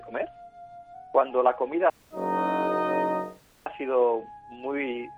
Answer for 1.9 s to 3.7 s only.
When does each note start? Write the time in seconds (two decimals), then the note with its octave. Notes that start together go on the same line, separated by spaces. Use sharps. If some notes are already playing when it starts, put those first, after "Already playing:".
2.14 F#1 F#3 D#4 D#5